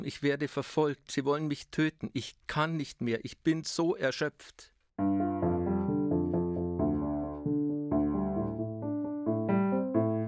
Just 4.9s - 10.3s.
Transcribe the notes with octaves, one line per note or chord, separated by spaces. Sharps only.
G2
F4
F2
G3
D3
F2
F2
F2
D2
D4
D4
D3
D4
D2
G3
A2
A2
D4
D4
A2
G3
C4
A2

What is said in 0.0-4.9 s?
ich werde verfolgt, sie wollen mich töten, ich kann nicht mehr, ich bin so erschöpft.